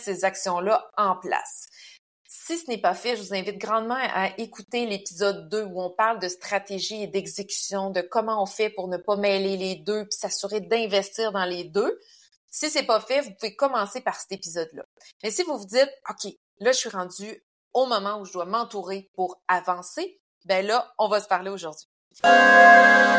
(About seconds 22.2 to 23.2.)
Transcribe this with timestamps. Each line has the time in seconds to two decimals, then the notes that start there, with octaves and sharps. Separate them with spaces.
22.24 G#3 B3 C#4 C5 F5 G#5 G#6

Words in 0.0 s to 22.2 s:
ces actions-là en place. Si ce n'est pas fait, je vous invite grandement à écouter l'épisode 2 où on parle de stratégie et d'exécution, de comment on fait pour ne pas mêler les deux puis s'assurer d'investir dans les deux. Si c'est pas fait, vous pouvez commencer par cet épisode-là. Mais si vous vous dites, OK, là, je suis rendu au moment où je dois m'entourer pour avancer, ben là, on va se parler aujourd'hui.